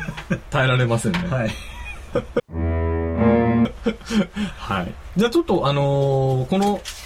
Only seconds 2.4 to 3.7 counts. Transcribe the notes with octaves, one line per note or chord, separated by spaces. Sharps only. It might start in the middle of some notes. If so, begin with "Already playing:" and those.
E2
A#2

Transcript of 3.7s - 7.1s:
はい、じゃあちょっとあのー、この